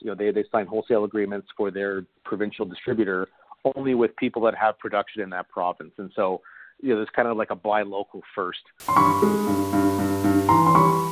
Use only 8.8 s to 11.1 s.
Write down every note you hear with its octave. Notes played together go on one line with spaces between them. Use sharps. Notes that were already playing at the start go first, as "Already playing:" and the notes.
C6
G2 B5 C#6
G#3
G2
G2
G2
G2
E3 A#5 C6
C6
G3 B5 C#6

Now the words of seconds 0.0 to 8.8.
You know, they they sign wholesale agreements for their provincial distributor only with people that have production in that province. And so, you know, there's kind of like a buy local first